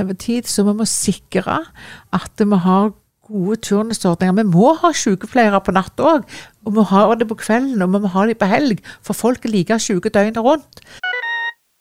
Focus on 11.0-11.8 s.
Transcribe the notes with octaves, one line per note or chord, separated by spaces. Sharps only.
F#5
B4
A#5